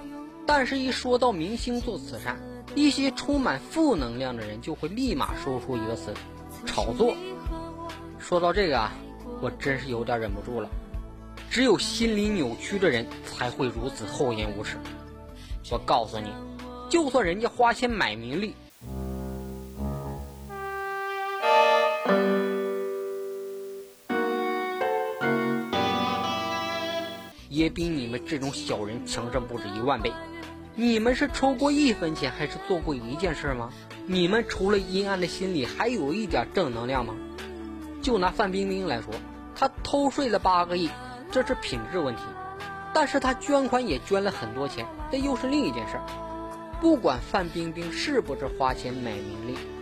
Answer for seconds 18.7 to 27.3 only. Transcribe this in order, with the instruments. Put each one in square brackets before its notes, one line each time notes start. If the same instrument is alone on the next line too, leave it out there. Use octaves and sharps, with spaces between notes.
[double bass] C2
C#2
[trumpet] G4
[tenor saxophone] A#3 [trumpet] D5 [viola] D#5 [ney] A5
[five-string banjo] G3 B3
[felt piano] G#2 A#3 [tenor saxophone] F#4 [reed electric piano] F#6
[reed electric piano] A4 A5 [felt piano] C5 F#5
[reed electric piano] C#3 A#3 E4 [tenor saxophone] F#4 [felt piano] F6 F#6 C7
[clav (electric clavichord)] F#2 A#2 G3 [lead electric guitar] B3 [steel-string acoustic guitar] G4
[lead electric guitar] E4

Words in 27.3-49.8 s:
也比你们这种小人强上不止一万倍。你们是抽过一分钱，还是做过一件事吗？你们除了阴暗的心里，还有一点正能量吗？就拿范冰冰来说，她偷税了八个亿。这是品质问题，但是她捐款也捐了很多钱，这又是另一件事。不管范冰冰是不是花钱买名利，